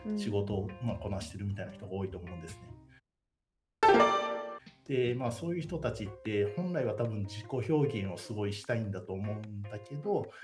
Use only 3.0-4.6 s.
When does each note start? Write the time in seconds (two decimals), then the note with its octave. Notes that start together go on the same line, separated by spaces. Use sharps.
3.83 A4
3.88 G4
3.94 A#3
4.00 D5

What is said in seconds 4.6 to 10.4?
でまあそういう人たちって本来は多分自己表現をすごいしたいんだと思うんだけど